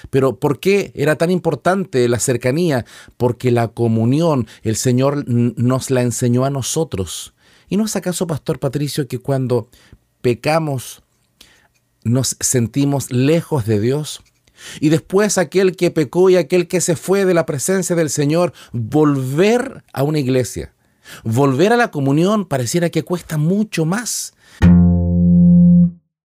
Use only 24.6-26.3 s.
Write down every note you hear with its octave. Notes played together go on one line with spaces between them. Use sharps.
F2 F3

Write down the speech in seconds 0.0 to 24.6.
Pero ¿por qué era tan importante la cercanía? Porque la comunión el Señor nos la enseñó a nosotros. ¿Y no es acaso, Pastor Patricio, que cuando pecamos nos sentimos lejos de Dios. Y después aquel que pecó y aquel que se fue de la presencia del Señor, volver a una iglesia, volver a la comunión, pareciera que cuesta mucho más.